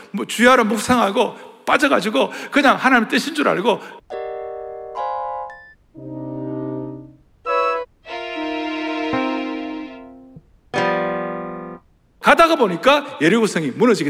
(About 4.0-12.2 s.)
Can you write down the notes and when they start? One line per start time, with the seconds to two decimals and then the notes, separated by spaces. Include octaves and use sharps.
4.10 G4 A#4 D5 D#5 F#5
4.95 C5 D5 F5 G#5 B5 C6
5.50 A6
5.96 C3 D4 D#4
7.46 E4 B4 C#5 E6
8.06 F4 A#4 E5
8.36 D#4
9.13 C4
10.74 F3 G3 B3